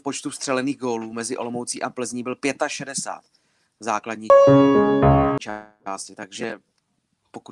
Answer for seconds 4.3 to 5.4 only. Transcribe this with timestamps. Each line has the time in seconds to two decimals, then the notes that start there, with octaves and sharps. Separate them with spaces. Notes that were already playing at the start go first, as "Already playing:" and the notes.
Already playing: C#5
4.47 C#3
4.75 G#3
5.02 C#2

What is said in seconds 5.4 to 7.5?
části, takže pokud